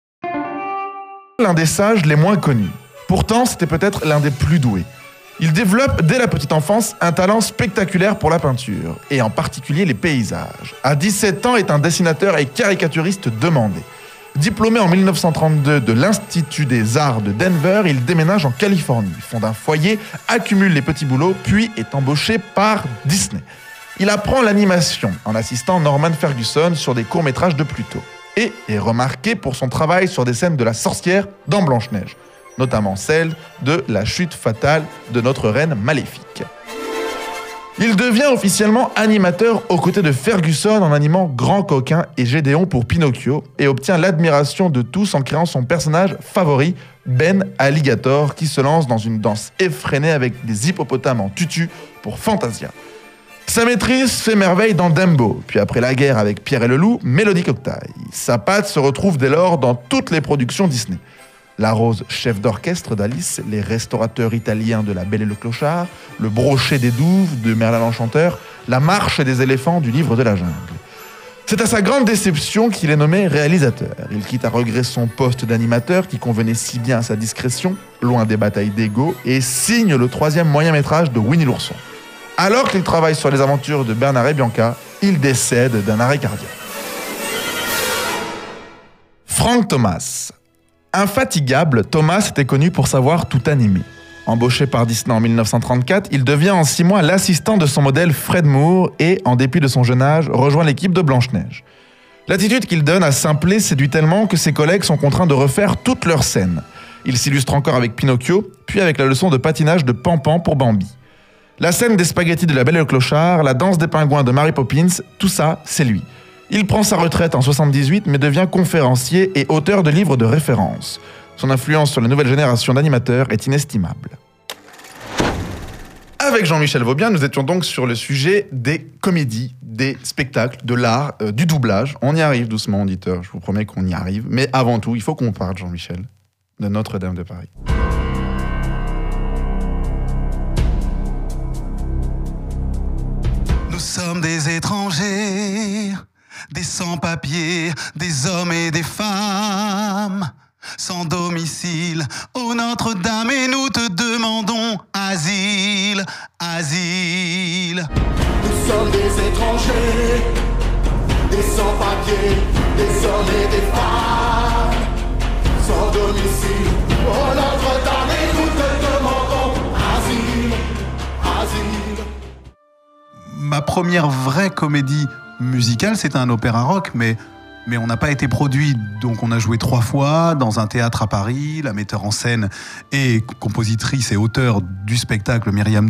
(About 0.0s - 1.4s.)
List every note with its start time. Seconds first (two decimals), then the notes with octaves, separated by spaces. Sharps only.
0.24 F4
0.34 D4
0.45 G4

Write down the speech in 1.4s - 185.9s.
l'un des sages les moins connus. Pourtant, c'était peut-être l'un des plus doués. Il développe dès la petite enfance un talent spectaculaire pour la peinture, et en particulier les paysages. À 17 ans, est un dessinateur et caricaturiste demandé. Diplômé en 1932 de l'Institut des Arts de Denver, il déménage en Californie, fonde un foyer, accumule les petits boulots, puis est embauché par Disney. Il apprend l'animation en assistant Norman Ferguson sur des courts-métrages de Pluto et est remarqué pour son travail sur des scènes de la sorcière dans Blanche-Neige, notamment celle de la chute fatale de notre reine maléfique. Il devient officiellement animateur aux côtés de Ferguson en animant Grand Coquin et Gédéon pour Pinocchio et obtient l'admiration de tous en créant son personnage favori, Ben Alligator, qui se lance dans une danse effrénée avec des hippopotames en tutu pour Fantasia. Sa maîtrise fait merveille dans Dumbo, puis après la guerre avec Pierre et le Loup, Mélodie Cocktail. Sa patte se retrouve dès lors dans toutes les productions Disney. La Rose, chef d'orchestre d'Alice, les restaurateurs italiens de La Belle et le Clochard, le brochet des douves de Merlin l'Enchanteur, la marche des éléphants du livre de la jungle. C'est à sa grande déception qu'il est nommé réalisateur. Il quitte à regret son poste d'animateur qui convenait si bien à sa discrétion, loin des batailles d'ego, et signe le troisième moyen métrage de Winnie l'ourson. Alors qu'il travaille sur les aventures de Bernard et Bianca, il décède d'un arrêt cardiaque. Frank Thomas. Infatigable, Thomas était connu pour savoir tout animer. Embauché par Disney en 1934, il devient en six mois l'assistant de son modèle Fred Moore et, en dépit de son jeune âge, rejoint l'équipe de Blanche-Neige. L'attitude qu'il donne à Simplet séduit tellement que ses collègues sont contraints de refaire toutes leurs scènes. Il s'illustre encore avec Pinocchio, puis avec la leçon de patinage de Pampan pour Bambi. La scène des spaghettis de la Belle et le Clochard, la danse des pingouins de Mary Poppins, tout ça, c'est lui. Il prend sa retraite en 78 mais devient conférencier et auteur de livres de référence. Son influence sur la nouvelle génération d'animateurs est inestimable. Avec Jean-Michel Vaubien, nous étions donc sur le sujet des comédies, des spectacles, de l'art, euh, du doublage. On y arrive doucement, auditeur, je vous promets qu'on y arrive. Mais avant tout, il faut qu'on parle, Jean-Michel, de Notre-Dame de Paris. Nous sommes des étrangers, des sans-papiers, des hommes et des femmes, sans domicile. Ô Notre-Dame, et nous te demandons asile, asile. Nous sommes des étrangers, des sans-papiers, des hommes et des femmes, sans domicile. Oh Notre-Dame, et nous te demandons asile, asile. Ma première vraie comédie musicale, c'était un opéra rock, mais, mais on n'a pas été produit. Donc on a joué trois fois dans un théâtre à Paris. La metteur en scène et compositrice et auteur du spectacle, Myriam